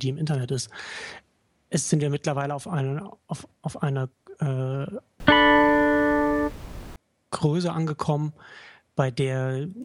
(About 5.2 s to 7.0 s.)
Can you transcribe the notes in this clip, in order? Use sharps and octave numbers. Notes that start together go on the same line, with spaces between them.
D4 A4 B5